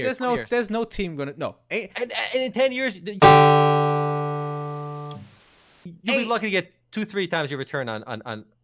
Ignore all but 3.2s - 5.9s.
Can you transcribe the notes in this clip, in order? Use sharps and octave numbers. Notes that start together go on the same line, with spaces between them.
D3 G4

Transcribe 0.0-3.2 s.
there's no years. there's no team gonna no. And, and in 10 years, you'll